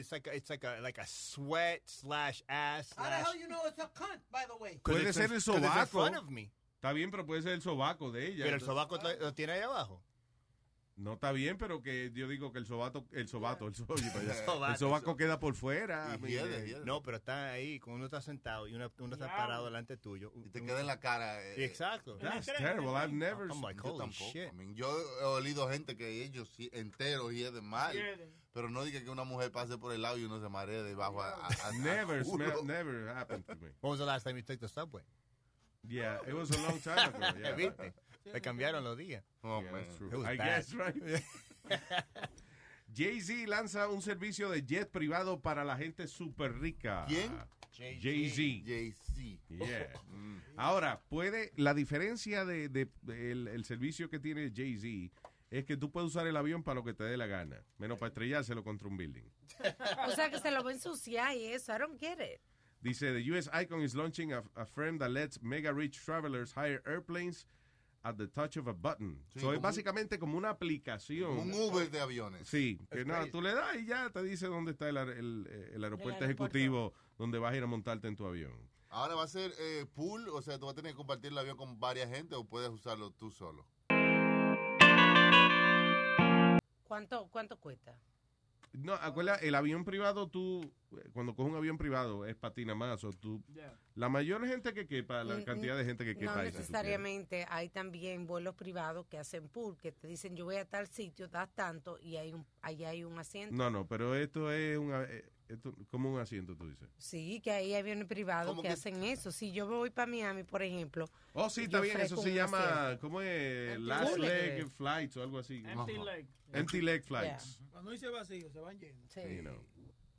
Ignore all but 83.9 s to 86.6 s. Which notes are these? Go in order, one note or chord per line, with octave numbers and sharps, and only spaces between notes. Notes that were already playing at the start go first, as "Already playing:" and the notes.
Already playing: E3 G#3 C4 A#4 C5
F3 A#3 D4 C5 D5
B4 C#5
C5 D5
B4 C#5
C5 D5
F3 A#3 C#4